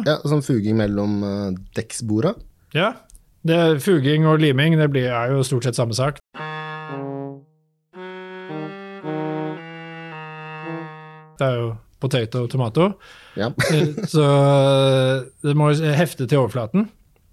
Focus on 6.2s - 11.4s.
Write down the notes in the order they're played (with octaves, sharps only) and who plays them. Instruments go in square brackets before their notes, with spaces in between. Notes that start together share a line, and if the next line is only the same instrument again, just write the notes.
[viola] D#3
[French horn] C#3
[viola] F#3
[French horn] D#3 [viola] G3
[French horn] D#3 [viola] F#3
[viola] E3
D#3
[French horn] E3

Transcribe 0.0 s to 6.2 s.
Ja, sånn fuging mellom eh, dekksborda. ja. Det, fuging og liming det blir, er jo stort sett samme sak.